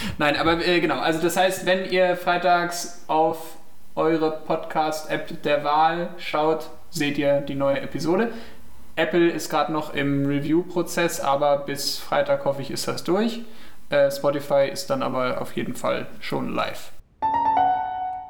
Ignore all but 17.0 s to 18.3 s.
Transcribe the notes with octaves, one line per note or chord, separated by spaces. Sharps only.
A5
A#5
A5
F#5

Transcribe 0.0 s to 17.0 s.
Nein, aber äh, genau. Also das heißt, wenn ihr freitags auf eure Podcast-App der Wahl schaut, seht ihr die neue Episode. Apple ist gerade noch im Review-Prozess, aber bis Freitag hoffe ich, ist das durch. Äh, Spotify ist dann aber auf jeden Fall schon live.